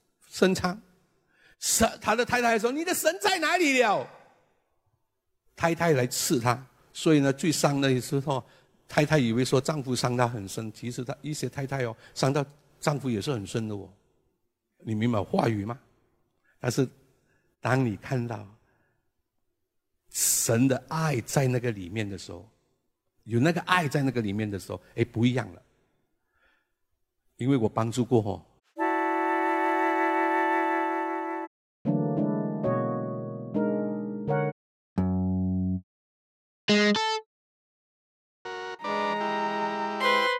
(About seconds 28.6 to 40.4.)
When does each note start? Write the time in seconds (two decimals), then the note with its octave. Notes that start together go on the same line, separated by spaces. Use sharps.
28.78 E4 F#4 D5 A5
31.85 D3 E3 F#3 A3 A#3 D4
32.17 G#3 D4 E4
32.63 B2 A#3 F#4 C#5 D#5
33.54 G#3 D4 D#4 A#4
34.28 D3 A#4 C#5 F#5
34.98 F#2
36.69 G#3
36.96 A4
38.45 F#4 A#4
38.84 G#3 D4 B4 D5 A#5
39.21 E4 G4
40.00 B4 C5 C6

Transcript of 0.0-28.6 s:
生疮。神，他的太太说：“你的神在哪里了？”太太来刺他，所以呢，最伤的时候，太太以为说丈夫伤她很深，其实她一些太太哦，伤到丈夫也是很深的哦。你明白话语吗？但是当你看到神的爱在那个里面的时候，有那个爱在那个里面的时候，哎，不一样了。因为我帮助过哦